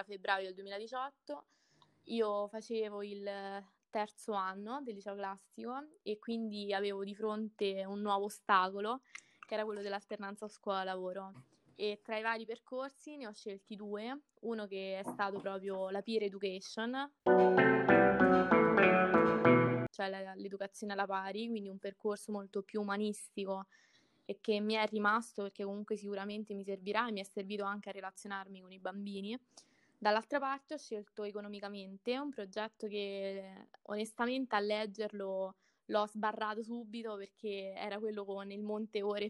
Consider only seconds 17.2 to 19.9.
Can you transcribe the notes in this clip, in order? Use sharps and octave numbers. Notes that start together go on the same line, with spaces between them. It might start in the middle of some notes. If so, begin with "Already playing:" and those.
F#3 B3 D4
C3 A3 C4
C2 G3 B3
F#3 C4
E3 A3
G3
F#3 F#4
E3 A3
B2 E3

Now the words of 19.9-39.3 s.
cioè l'educazione alla pari, quindi un percorso molto più umanistico e che mi è rimasto perché comunque sicuramente mi servirà e mi è servito anche a relazionarmi con i bambini. Dall'altra parte ho scelto economicamente, un progetto che onestamente a leggerlo l'ho sbarrato subito perché era quello con il monte ore